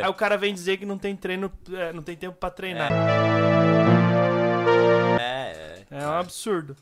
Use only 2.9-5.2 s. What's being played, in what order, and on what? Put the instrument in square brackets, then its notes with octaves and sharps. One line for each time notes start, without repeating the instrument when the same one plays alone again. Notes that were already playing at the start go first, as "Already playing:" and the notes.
Already playing: [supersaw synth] A2 E3 E5
D5
A#2 F3
A#4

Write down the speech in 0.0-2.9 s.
Aí o cara vem dizer que não tem treino, é, não tem tempo pra treinar.